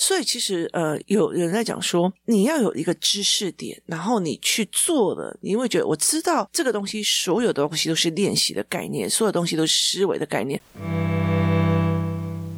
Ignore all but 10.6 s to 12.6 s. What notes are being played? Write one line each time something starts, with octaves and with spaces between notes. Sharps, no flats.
G2 E3